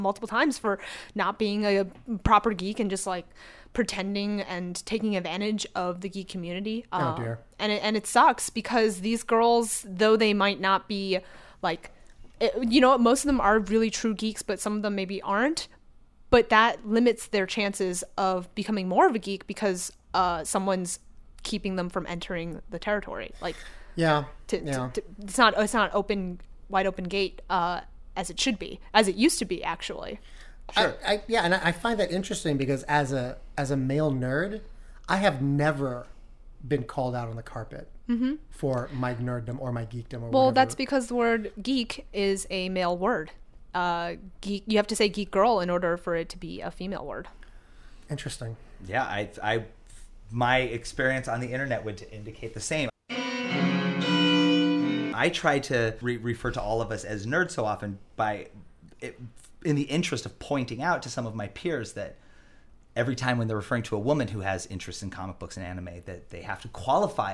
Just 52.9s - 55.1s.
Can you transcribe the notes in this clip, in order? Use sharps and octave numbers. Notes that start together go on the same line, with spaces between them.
B3 C4
C#3 F3 F#3
F3 D4 B4
C3 A3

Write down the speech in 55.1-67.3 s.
I try to re- refer to all of us as nerds so often by, it, in the interest of pointing out to some of my peers that every time when they're referring to a woman who has interests in comic books and anime, that they have to qualify